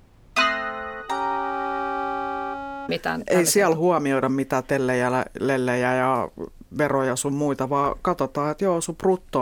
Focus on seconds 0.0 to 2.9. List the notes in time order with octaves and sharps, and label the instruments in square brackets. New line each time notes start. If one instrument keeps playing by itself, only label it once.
[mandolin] A3 C4 C6 [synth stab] D#6 F#6 A#6
[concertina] C#4 [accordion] G4 G5 [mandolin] A#5